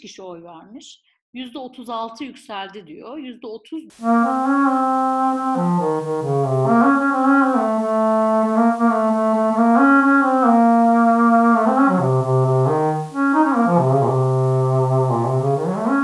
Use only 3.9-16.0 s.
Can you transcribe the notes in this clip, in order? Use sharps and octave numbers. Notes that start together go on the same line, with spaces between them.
A#3
C4
C#4
C4
C4
F3
D#3
D#3
C#3
C3
A#3
C#4
C#4
C4
C#4
C4
A3
A3
A3
A#3
A#3
A3
A3
A3
A3
A#3
C#4
C#4
C4
A#3
A3
C4
C#4
F#3
C3
C3
C3
D#3
C#4
D#4
C#4
A#3
F3
C3
C#3
A#2
C3
A#2
C3
C#3
D#3
F#3
A3
C#4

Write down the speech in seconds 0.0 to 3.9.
kişi oy vermiş. %36 yükseldi diyor. %30